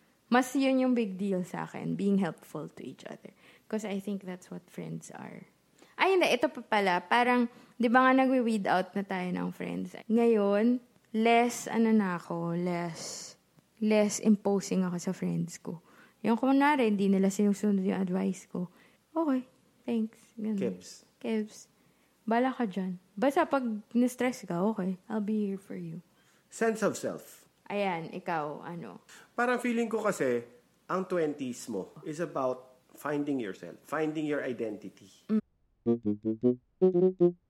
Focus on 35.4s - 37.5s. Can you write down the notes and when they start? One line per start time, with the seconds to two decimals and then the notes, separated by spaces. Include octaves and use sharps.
35.87 A#2
36.05 G#2
36.25 A2
36.44 B2
36.82 F#3
36.94 F3
37.01 F#3
37.20 F3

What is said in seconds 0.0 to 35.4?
Mas yun yung big deal sa akin, being helpful to each other. Because I think that's what friends are. Ay, hindi. Ito pa pala. Parang, di ba nga nagwe-weed out na tayo ng friends? Ngayon, less, ano na ako, less, less imposing ako sa friends ko. Yung kunwari, hindi nila sinusunod yung advice ko. Okay, thanks. Ganun. Kebs. Kebs. Bala ka dyan. Basta pag na-stress ka, okay, I'll be here for you. Sense of self. Ayan, ikaw, ano? Parang feeling ko kasi, ang 20s mo is about finding yourself, finding your identity.